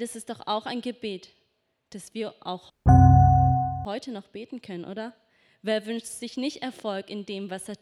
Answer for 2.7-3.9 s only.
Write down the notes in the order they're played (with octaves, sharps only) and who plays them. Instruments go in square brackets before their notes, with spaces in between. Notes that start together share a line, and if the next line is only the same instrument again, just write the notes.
[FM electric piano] C2 F#2 C3 F#5